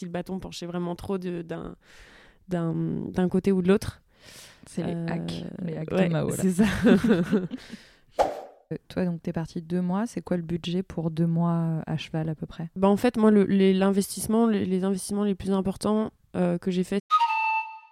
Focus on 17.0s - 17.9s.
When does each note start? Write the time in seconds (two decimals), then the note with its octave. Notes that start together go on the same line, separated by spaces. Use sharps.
17.11 D#6
17.19 A#5
17.28 A5